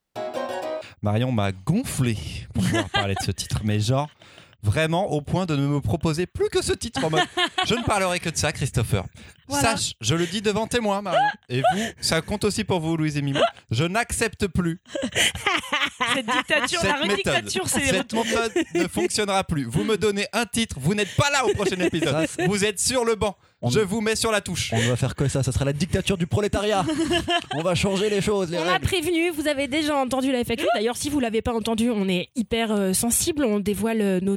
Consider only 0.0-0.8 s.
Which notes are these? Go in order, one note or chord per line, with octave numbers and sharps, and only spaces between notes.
G#3 A#3 E4 F#4 G#4
F2 B3 C#4 C5 G5 A#5
F#4 C#5 F#5 G#5 A#5
D#4 G4 B4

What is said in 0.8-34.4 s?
Marion m'a gonflé pour pouvoir parler de ce titre, mais genre vraiment au point de ne me proposer plus que ce titre en mode je ne parlerai que de ça, Christopher. Voilà. Sache, je le dis devant témoin, Marion, et vous, ça compte aussi pour vous, Louise et Mimou. Je n'accepte plus Cette dictature, la cette méthode. Cette méthode ne fonctionnera plus. Vous me donnez un titre, vous n'êtes pas là au prochain épisode. Vous êtes sur le banc. On- Je vous mets sur la touche. On ne va faire que ça, ça sera la dictature du prolétariat. On va changer les choses, les On règles. prévenu, vous avez déjà entendu la FAQ. D'ailleurs, si vous l'avez pas entendu, on est hyper euh, sensible, on dévoile euh, nos